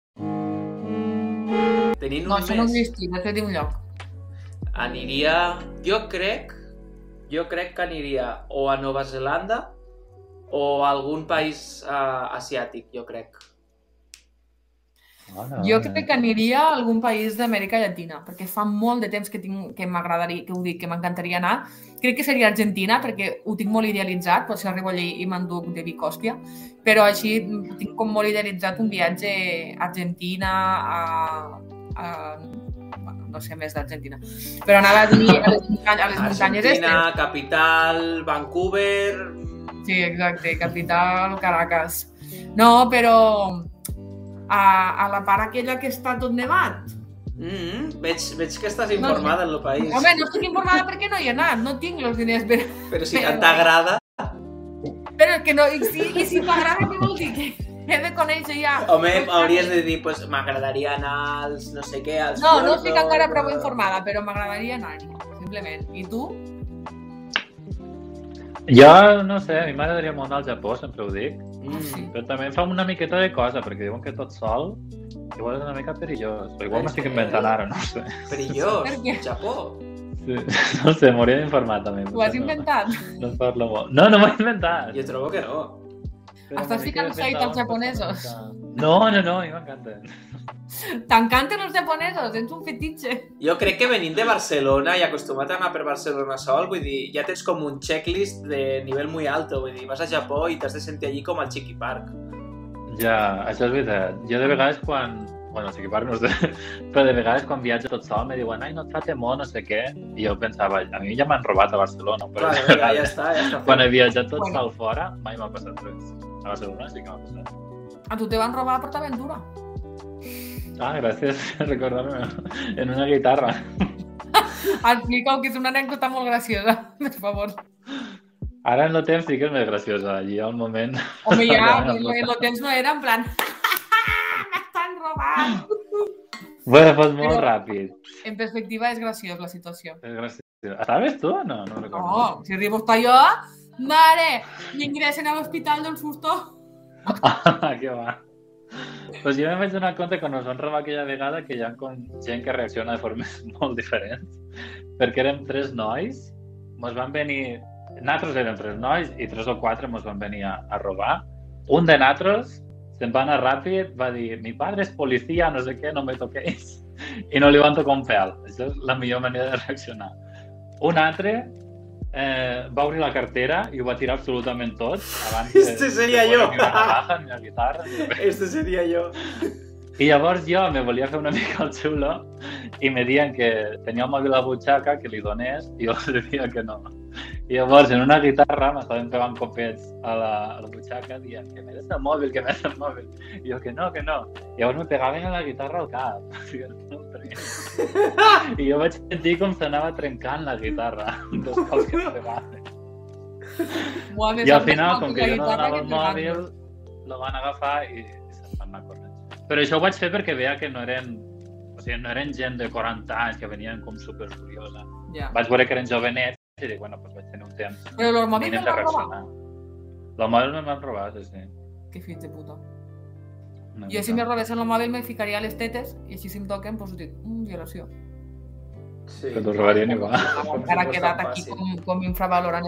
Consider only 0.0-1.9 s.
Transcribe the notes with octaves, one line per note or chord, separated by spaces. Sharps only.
G#2 D#3
G#2 A3
A3 G#4 A#4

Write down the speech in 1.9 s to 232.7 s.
tenint un No, això no mes, existeix, vaig dir un lloc. aniria... Jo crec, jo crec que aniria o a Nova Zelanda o a algun país uh, asiàtic, jo crec. Ah, Jo crec que aniria a algun país d'Amèrica Llatina, perquè fa molt de temps que, tinc, que m'agradaria, que ho dic, que m'encantaria anar. Crec que seria Argentina, perquè ho tinc molt idealitzat, potser arribo allí i m'enduc de Vicòspia, però així mm, tinc com molt idealitzat un viatge a Argentina, a, a bueno, no sé més d'Argentina, però anava a dir a les, muntanyes, a les muntanyes Argentina, estes. capital, Vancouver... Sí, exacte, capital, Caracas. No, però a, a la part aquella que està tot nevat, Mm, veig, veig que estàs informada en el país. Home, no estic informada perquè no hi he anat, no tinc els diners per... Però si però- t'agrada... Però que no, i si, i si m'agrada, què vol dir? Que he de conèixer ja... Home, hauries de dir, pues, m'agradaria anar als no sé què, als No, no estic encara prou informada, però m'agradaria anar-hi, simplement. I tu? Jo, no sé, a mi m'agradaria molt anar al Japó, sempre ho dic, Mm. però també em fa una miqueta de cosa, perquè diuen que tot sol igual és una mica perillós, o igual m'estic inventant ara, no sé. Perillós, Per què? Japó. Sí. No sé, m'hauria d'informar també. Ho has potser no. inventat? No, parlo molt. No, no m'ho he inventat. Jo trobo que no. Però Estàs ficant hate als japonesos? mica- No, no, no, a mi m'encanten. T'encanten els japonesos, ets un fetitxe. Jo crec que venint de Barcelona i acostumat a anar per Barcelona sol, vull dir, ja tens com un checklist de nivell muy alto, vull dir, vas a Japó i t'has de sentir allí com al Chiqui Park. Ja, això és veritat. Jo de vegades quan... Bueno, sí que parlo, no sé, però de vegades quan viatjo tot sol me diuen ai, no et fa temor, no sé què, i jo pensava, a mi ja m'han robat a Barcelona, però Clar, ja, ja està, ja està. quan he viatjat tot Bueno. sol fora, mai m'ha passat res. A Barcelona sí que m'ha passat. A tu te van robar a PortAventura. Ah, gràcies per recordar-me en una guitarra. Explica-ho, que és una anècdota molt graciosa, per favor. Ara en el temps sí que és més graciosa, allí al moment... Home, ja, en el temps no era en plan... M'estan robant! Bueno, pues molt Però- ràpid. En perspectiva és graciós la situació. És graciós. Estaves tu o no? No recordo. No, si arribo hasta yo, madre, me ingresen al hospital del susto. Ah, que va. Pues jo em vaig donar compte quan ens van robar aquella vegada que hi ha com gent que reacciona de formes molt diferents. Perquè érem tres nois, mos van venir... Nosaltres érem tres nois i tres o quatre mos van venir a, a robar. Un de nosaltres se'n va anar ràpid, va dir mi padre és policia, no sé què, no me toquéis. I no li van tocar un pèl. Això és la millor manera de reaccionar. Un altre eh, va obrir la cartera i ho va tirar absolutament tot. Abans de, Este seria de jo. Navaja, ni la guitarra, ni. Este seria jo. I llavors jo me volia fer una mica el xulo i me diuen que tenia el mòbil a la butxaca, que li donés, i jo li que no, I llavors, en una guitarra, m'estaven pegant copets a la, a la butxaca dient que me des el mòbil, que me des el mòbil. I jo que no, que no. I llavors me pegaven a la guitarra al cap. I jo, no, I jo vaig sentir com s'anava trencant la guitarra dels cops que me pegaven. Buah, I al final, com que jo no donava el mòbil, lo van agafar i, i se'n van anar corrents. Però això ho vaig fer perquè veia que no eren, o sigui, no eren gent de 40 anys que venien com super curiosa. Ja. Vaig veure que eren jovenets i dic, bueno, doncs vaig tenir un temps Però el mòbil mínim me de l'han robat. reaccionar. El mòbil me'l van robar, sí, sí. Que fills de puta. Una Jo si me robessin el mòbil me ficaria a les tetes i així si em toquen, doncs dic, mm, violació. Sí. Que t'ho robarien igual. Encara ha quedat aquí com, com infravalorant